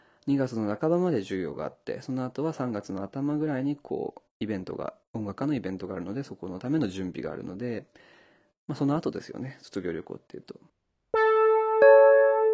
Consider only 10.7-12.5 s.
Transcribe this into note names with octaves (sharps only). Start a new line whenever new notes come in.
A4
C#5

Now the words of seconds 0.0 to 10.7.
2月の半ばまで授業があって、その後は3月の頭ぐらいにこう、イベントが、音楽家のイベントがあるので、そこのための準備があるので、まあ、その後ですよね、卒業旅行っていうと。